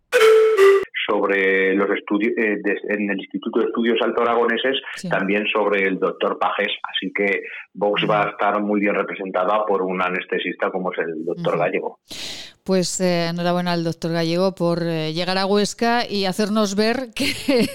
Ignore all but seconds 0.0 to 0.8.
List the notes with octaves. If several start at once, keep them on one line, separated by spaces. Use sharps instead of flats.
B4
A4
G4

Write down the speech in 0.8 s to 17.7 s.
sobre los estudios eh, en el Instituto de Estudios Alto Aragoneses, también sobre el doctor Pajes. Así que Vox va a estar muy bien representada por un anestesista como es el doctor Gallego. Pues eh, enhorabuena al doctor Gallego por eh, llegar a Huesca y hacernos ver que